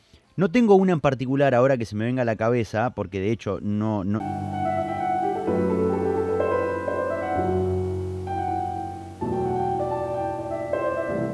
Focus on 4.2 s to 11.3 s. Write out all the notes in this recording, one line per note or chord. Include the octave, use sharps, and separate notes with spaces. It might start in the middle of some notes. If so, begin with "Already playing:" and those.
Already playing: G1 G2 D3 F#5 G5 A5
F#5
E5
E5
G5
F#5
G4
A4
F#2 F#3 A3 B4
A4
G4
A4
G4
A4
B4
C5
B4
C5
D5
E5
F#5
F#1 F#2 F#3
G5
F#5
G5
E2 B2 F#3 A3 A5
G5
F#5
G5
G5
D5
A5
G5
G5
D5
E5
C5
D5
E5
C2 C3 E3 A3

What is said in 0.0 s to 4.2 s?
No tengo una en particular ahora que se me venga a la cabeza, porque de hecho no,